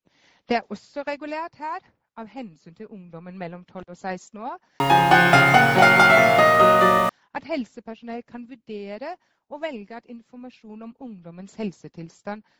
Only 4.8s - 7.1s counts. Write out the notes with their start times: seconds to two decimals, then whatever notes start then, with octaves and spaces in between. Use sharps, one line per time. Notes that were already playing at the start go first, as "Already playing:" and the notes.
Already playing: C#3 A#5
4.90 F3 G#5
5.11 F3 F#5
5.33 C#3 F5
5.54 A#2 F#5
5.75 F#3 F#5
5.82 F5
5.97 F#3 F5
6.10 E5
6.17 A#2
6.38 A#2 D#5
6.60 F#3 D#5
6.81 F#3 D5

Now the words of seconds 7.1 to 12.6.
at helsepersonell kan vurdere og velge at informasjon om ungdommens helsetilstand